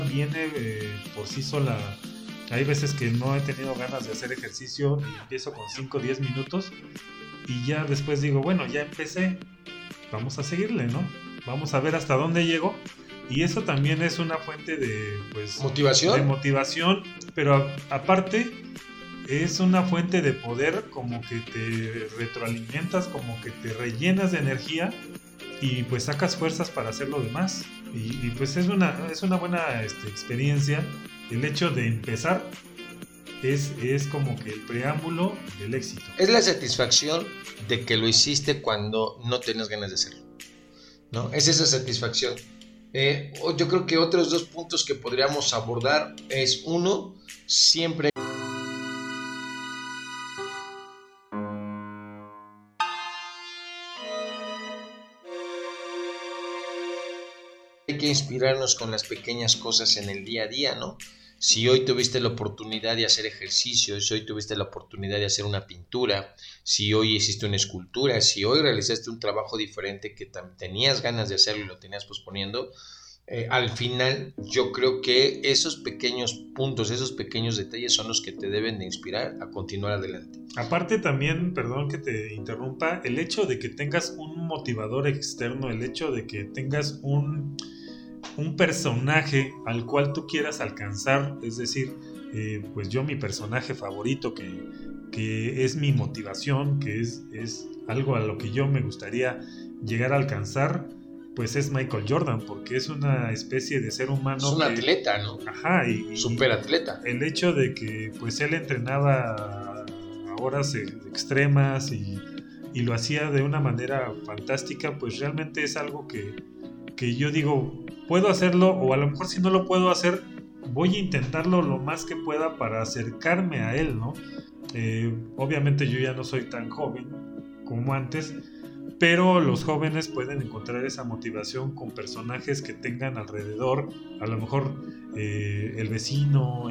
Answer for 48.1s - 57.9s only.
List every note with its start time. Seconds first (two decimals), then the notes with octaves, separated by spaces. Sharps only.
48.16 A2 C3 B5 D#6 F#6
50.38 G4
51.32 G#2
52.80 F4 A5 D#6 G6
53.98 A3 B3 D#5 B5
55.21 F4 C5 C#5 A#5 D6